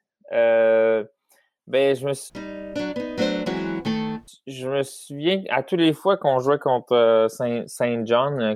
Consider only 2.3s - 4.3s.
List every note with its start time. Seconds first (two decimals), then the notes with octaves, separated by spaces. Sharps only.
2.35 G3 D#4
2.76 F#3 D4
2.96 B3 D#4
3.18 F#3 A3 D4 A#4 C5
3.46 E3 F#3 G#3 C4 E4 F#4
3.85 D#3 A3 A4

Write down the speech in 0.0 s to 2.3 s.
Euh, ben, je me,